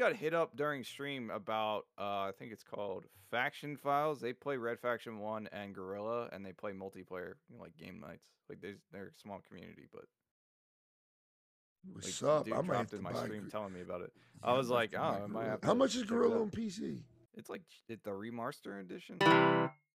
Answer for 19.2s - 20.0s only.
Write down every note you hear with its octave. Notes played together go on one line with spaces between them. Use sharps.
C3 E3 G3